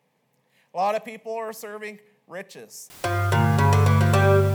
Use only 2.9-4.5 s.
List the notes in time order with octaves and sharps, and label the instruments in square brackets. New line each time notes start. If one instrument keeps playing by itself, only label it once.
[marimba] G2 [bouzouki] F3
[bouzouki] A#2 [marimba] D3 A3
[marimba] G2 [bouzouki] C#3
[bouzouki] D3
[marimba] D3 A3 [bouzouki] E3
[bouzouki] F3
[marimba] G2 [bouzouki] G3